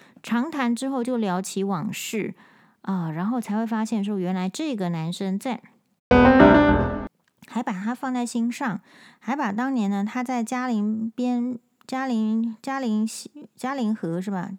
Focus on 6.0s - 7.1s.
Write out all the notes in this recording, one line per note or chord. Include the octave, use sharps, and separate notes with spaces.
E1 B3
C4
D2 C3 G3 D4
D4
E1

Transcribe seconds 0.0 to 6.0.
长谈之后就聊起往事啊，然后才会发现说，原来这个男生在